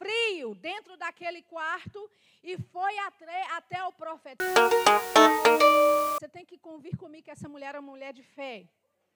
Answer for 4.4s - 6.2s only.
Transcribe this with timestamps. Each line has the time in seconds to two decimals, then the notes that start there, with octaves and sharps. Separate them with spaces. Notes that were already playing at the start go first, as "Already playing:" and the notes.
Already playing: F#4
4.56 A#3
4.71 A#4
4.86 G#3
5.16 A3 D#4
5.45 A#3
5.60 D5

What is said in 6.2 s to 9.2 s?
Você tem que convir comigo que essa mulher era uma mulher de fé.